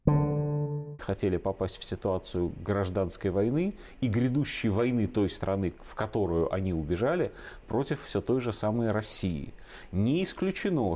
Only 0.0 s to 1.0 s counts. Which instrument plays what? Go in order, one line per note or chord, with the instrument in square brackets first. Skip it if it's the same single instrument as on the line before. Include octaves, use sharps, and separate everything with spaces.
[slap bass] D3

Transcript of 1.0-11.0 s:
хотели попасть в ситуацию гражданской войны и грядущей войны той страны, в которую они убежали, против все той же самой России. Не исключено,